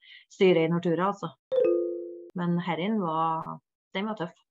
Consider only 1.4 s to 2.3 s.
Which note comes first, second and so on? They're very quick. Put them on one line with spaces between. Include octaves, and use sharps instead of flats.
C5 B4 A4 F4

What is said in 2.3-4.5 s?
Men herren var, den var tøff.